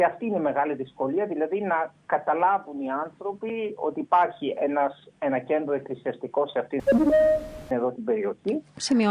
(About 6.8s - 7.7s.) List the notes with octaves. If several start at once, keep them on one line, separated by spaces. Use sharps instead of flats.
C#5
A#3
D#4
D4
D#5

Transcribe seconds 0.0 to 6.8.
αυτή είναι η μεγάλη δυσκολία, δηλαδή να καταλάβουν οι άνθρωποι ότι υπάρχει ένας, ένα κέντρο εκκλησιαστικό σε αυτήν